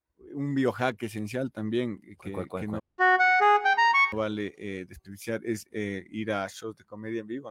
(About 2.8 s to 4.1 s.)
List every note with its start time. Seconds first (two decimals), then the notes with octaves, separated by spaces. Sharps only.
3.00 F#4
3.19 F#5
3.41 G#4
3.65 G5
3.78 A#5
3.94 C#6